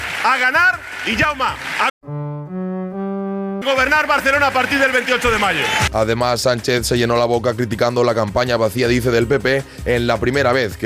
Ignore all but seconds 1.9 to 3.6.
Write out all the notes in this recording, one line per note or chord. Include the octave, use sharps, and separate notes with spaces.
D3
F#3
G3